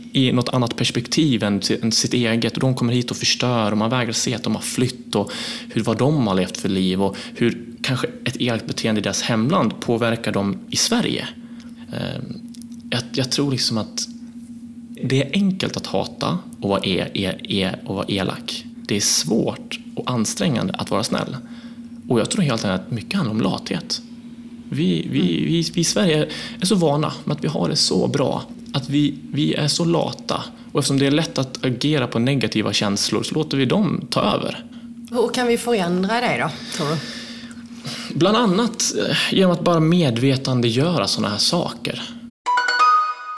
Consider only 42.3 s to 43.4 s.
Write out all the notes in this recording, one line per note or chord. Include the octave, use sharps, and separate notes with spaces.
B5
F#6
F#6
D#6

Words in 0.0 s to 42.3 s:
i något annat perspektiv än, än sitt eget och de kommer hit och förstör och man vägrar se att de har flytt och hur, vad de har levt för liv och hur kanske ett elakt beteende i deras hemland påverkar dem i Sverige. Ehm, jag, jag tror liksom att det är enkelt att hata och vara, e, e, e, och vara elak. Det är svårt och ansträngande att vara snäll. Och jag tror helt enkelt att mycket handlar om lathet. Vi, vi, vi, vi i Sverige är så vana med att vi har det så bra att vi, vi är så lata och eftersom det är lätt att agera på negativa känslor så låter vi dem ta över. Hur kan vi förändra det då, tror du? Bland annat eh, genom att bara medvetandegöra sådana här saker.